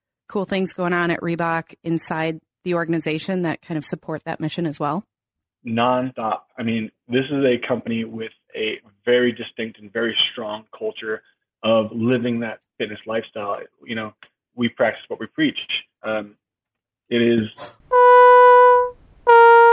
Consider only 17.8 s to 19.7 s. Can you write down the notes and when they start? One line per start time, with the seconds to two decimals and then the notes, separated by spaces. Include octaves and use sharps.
17.93 B4
19.28 A#4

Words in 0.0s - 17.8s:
cool things going on at Reebok inside the organization that kind of support that mission as well? Nonstop. I mean, this is a company with a very distinct and very strong culture of living that fitness lifestyle. You know, we practice what we preach. Um, it is